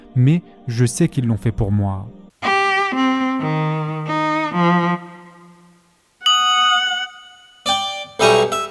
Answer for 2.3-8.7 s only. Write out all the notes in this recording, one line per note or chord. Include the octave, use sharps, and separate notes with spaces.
G4
C4
D#3
D#4
F3
F#5 D#6 F#7
D5 G5
B1 G3 E5 G#5 A#5 C#6
E5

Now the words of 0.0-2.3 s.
mais je sais qu'ils l'ont fait pour moi.